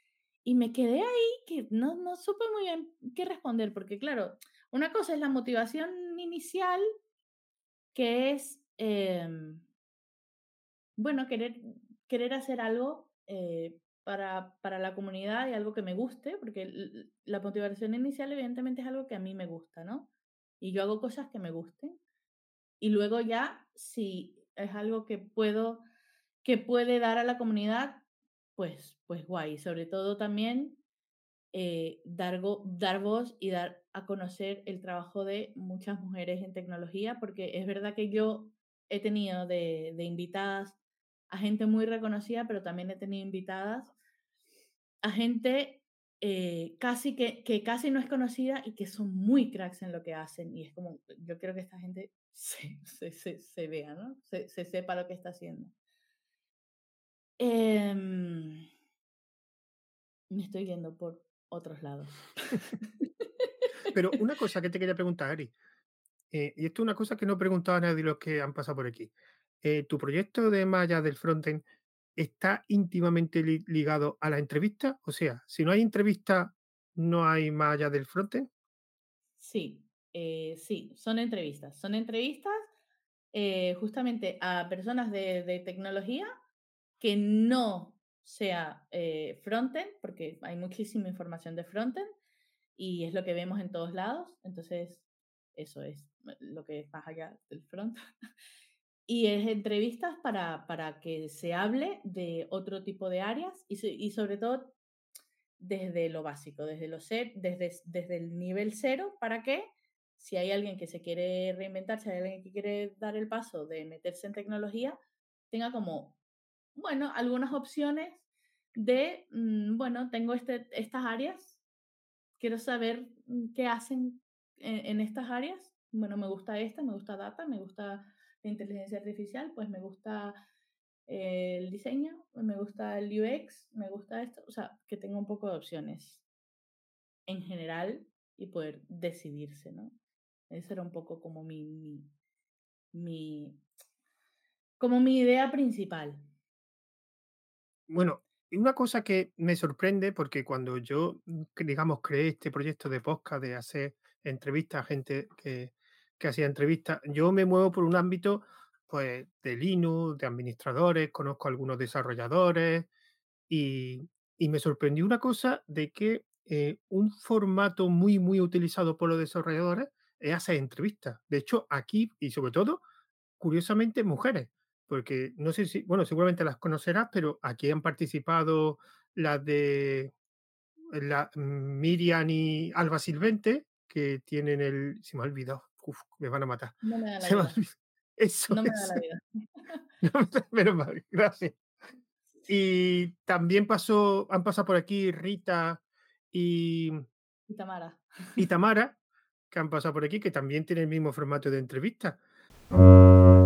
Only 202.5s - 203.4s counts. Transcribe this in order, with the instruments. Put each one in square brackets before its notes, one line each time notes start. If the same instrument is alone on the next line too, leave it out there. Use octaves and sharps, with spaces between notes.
[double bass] F#2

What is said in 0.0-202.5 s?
Y me quedé ahí que no, no supe muy bien qué responder, porque claro, una cosa es la motivación inicial, que es, em, bueno, querer, querer hacer algo eh, para, para, la comunidad y algo que me guste, porque la motivación inicial evidentemente es algo que a mí me gusta, ¿no? Y yo hago cosas que me gusten. Y luego ya, si es algo que puedo, que puede dar a la comunidad, pues, pues guay. Sobre todo también eh, dar, dar voz y dar a conocer el trabajo de muchas mujeres en tecnología, porque es verdad que yo he tenido de, invitadas a gente muy reconocida, pero también he tenido invitadas a gente eh, casi que, que, casi no es conocida y que son muy cracks en lo que hacen. Y es como, yo creo que esta gente se, se, se, vea, ¿no? Se, se, sepa lo que está haciendo. Em, me estoy yendo por otros lados. Pero una cosa que te quería preguntar, Ari, eh, y esto es una cosa que no he preguntado a nadie de los que han pasado por aquí. Eh, ¿Tu proyecto de malla del frontend está íntimamente ligado a la entrevista? O sea, si no hay entrevista, ¿no hay malla del frontend? Sí, eh, sí, son entrevistas. Son entrevistas justamente a personas de tecnología que no sea eh, frontend, porque hay muchísima información de frontend y es lo que vemos en todos lados. Entonces, eso es lo que es más allá del front. y es entrevistas para, para que se hable de otro tipo de áreas y, y sobre todo desde lo básico, desde, lo desde, desde el nivel cero, para que si hay alguien que se quiere reinventar, si hay alguien que quiere dar el paso de meterse en tecnología, tenga como bueno, algunas opciones de, mm, bueno, tengo este, estas áreas, quiero saber mm, qué hacen en, estas áreas. Bueno, me gusta esta, me gusta data, me gusta la inteligencia artificial, pues me gusta el diseño, me gusta el UX, me gusta esto, o sea, que tenga un poco de opciones en general y poder decidirse, ¿no? Esa era un poco como mi, mi, mi como mi idea principal. Bueno, una cosa que me sorprende, porque cuando yo, digamos, creé este proyecto de podcast de hacer entrevistas a gente que, que hacía entrevistas, yo me muevo por un ámbito pues de Linux, de administradores, conozco a algunos desarrolladores y, y me sorprendió una cosa de que eh, un formato muy, muy utilizado por los desarrolladores es hacer entrevistas. De hecho, aquí y sobre todo, curiosamente, mujeres porque no sé si, bueno, seguramente las conocerás, pero aquí han participado las de la, Miriam y Alba Silvente, que tienen el. Se me ha olvidado. Uf, me van a matar. No me da la vida. Eso, No me da la vida. Menos mal, gracias. Y también pasó, han pasado por aquí Rita y, Y Tamara. y Tamara, que han pasado por aquí, que también tienen el mismo formato de entrevista.